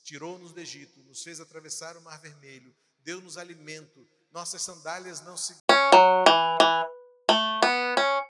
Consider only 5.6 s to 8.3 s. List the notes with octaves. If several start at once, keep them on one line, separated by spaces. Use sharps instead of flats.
C#4
F#3
E3
E3
A3
B3
C#4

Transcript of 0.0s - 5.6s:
Tirou-nos do Egito, nos fez atravessar o Mar Vermelho, deu-nos alimento, nossas sandálias não se